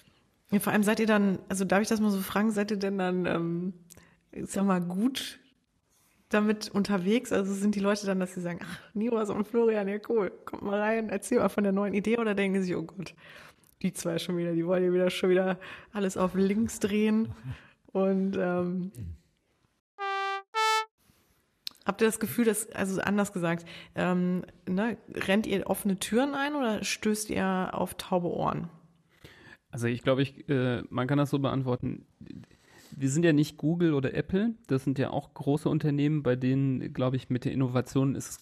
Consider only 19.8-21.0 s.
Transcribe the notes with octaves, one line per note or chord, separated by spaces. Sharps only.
G4
A4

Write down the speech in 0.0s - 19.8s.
ja, vor allem seid ihr dann, also darf ich das mal so fragen, seid ihr denn dann, ähm, ich sag mal, gut damit unterwegs? Also sind die Leute dann, dass sie sagen, ach, Niros und Florian, ja cool, kommt mal rein, erzähl mal von der neuen Idee oder denken sie, oh Gott, die zwei schon wieder, die wollen ja wieder schon wieder alles auf links drehen und ähm,